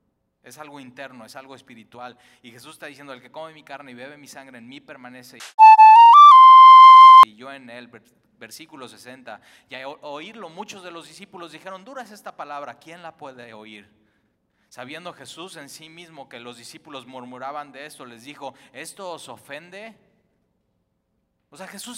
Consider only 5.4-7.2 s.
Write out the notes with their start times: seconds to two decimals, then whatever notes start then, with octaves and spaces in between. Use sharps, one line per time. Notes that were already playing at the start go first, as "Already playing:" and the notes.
5.60 A5
5.78 A5
5.96 A#5
6.13 D6
6.31 C6